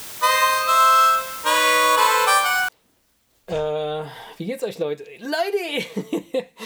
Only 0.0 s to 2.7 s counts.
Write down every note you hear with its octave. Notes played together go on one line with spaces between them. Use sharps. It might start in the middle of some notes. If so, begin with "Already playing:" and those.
C5 D#5
C5 E5
D#4 B4 C#5
A4 B4 C5
D5 G5
F#5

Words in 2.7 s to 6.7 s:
Äh, wie geht's euch, Leute? Leute!